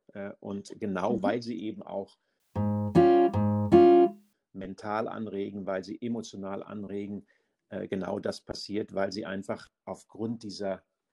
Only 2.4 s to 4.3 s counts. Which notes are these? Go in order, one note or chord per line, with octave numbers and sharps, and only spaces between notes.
G#2
G3 C#4 F4
G#2
G3 C#4 F4